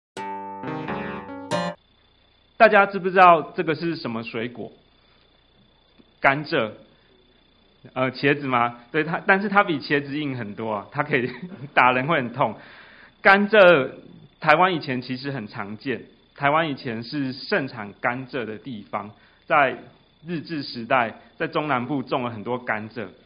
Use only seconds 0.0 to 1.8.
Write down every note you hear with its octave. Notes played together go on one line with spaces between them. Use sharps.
G2
C3 D#3
D2 F#3 G#3
C#4
F#2 F3 D5 A#5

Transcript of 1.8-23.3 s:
大家知不知道这个是什么水果？甘蔗？呃，茄子吗？对，它，但是它比茄子硬很多啊，它可以打人会很痛。甘蔗。台湾以前其实很常见，台湾以前是盛产甘蔗的地方，在日治时代，在中南部种了很多甘蔗，